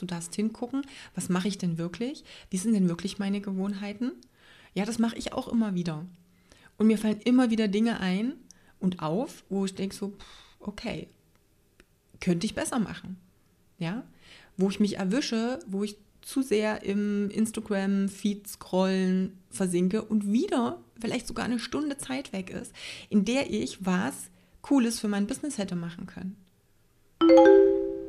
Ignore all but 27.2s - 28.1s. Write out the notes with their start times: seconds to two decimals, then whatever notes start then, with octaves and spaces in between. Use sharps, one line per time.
27.21 E4
27.29 C5
27.37 G#5
27.45 G4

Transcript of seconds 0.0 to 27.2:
Du darfst hingucken, was mache ich denn wirklich? Wie sind denn wirklich meine Gewohnheiten? Ja, das mache ich auch immer wieder. Und mir fallen immer wieder Dinge ein und auf, wo ich denke so, okay, könnte ich besser machen. Ja, wo ich mich erwische, wo ich zu sehr im Instagram-Feed scrollen versinke und wieder vielleicht sogar eine Stunde Zeit weg ist, in der ich was Cooles für mein Business hätte machen können.